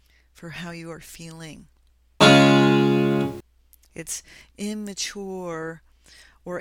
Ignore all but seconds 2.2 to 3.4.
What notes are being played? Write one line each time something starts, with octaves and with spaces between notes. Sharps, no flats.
C#3 G#3 F4